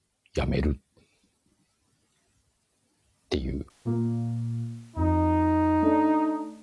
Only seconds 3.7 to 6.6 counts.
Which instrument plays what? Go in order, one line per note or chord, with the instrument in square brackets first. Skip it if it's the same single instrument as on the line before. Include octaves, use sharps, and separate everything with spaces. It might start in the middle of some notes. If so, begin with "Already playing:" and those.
[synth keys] A#2 A#3
[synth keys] F2 [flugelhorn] D#4
[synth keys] A3 D4